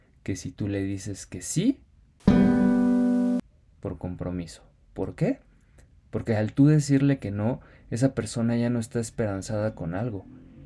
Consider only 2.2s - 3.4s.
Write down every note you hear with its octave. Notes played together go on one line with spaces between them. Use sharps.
G3 B3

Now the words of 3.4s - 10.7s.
por compromiso. ¿Por qué? Porque al tú decirle que no, esa persona ya no está esperanzada con algo.